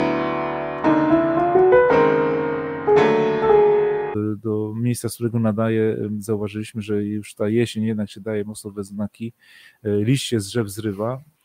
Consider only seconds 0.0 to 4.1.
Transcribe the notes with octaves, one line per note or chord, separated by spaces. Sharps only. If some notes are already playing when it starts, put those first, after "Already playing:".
Already playing: D2 D3 F#3 B3 E4
F1 D#2 D3 D#4
E4
F4
F#4
B4
F#1 F#2 D#3 G#3 C4 A#4
G#4
D#2 D3 F#3 A3 A4
A4
G#4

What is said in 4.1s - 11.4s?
do miejsca, z którego nadaję, zauważyliśmy, że już ta jesień jednak się daje mocno we znaki. Liść się z drzew zrywa,